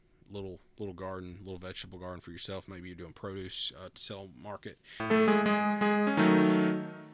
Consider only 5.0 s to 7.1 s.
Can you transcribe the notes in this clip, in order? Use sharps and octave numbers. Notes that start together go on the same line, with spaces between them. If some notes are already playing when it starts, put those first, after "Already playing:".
Already playing: A2
A3 A4
G#3 G#4
G#3 G#4
G#3 G#4
C#4
D#3 F#3 A3 D#4